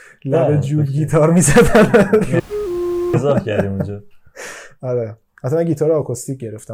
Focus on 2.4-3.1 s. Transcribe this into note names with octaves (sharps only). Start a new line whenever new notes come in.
G#4
F4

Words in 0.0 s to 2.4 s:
لب جوب گیتار می‌زدن.